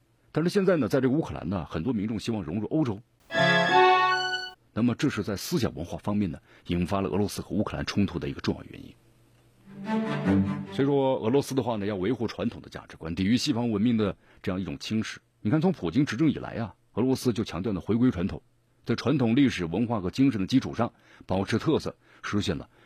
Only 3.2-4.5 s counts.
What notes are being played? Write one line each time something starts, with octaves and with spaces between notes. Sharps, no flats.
C#3 F3 E5 G#6 A6
F#4 A5
F#6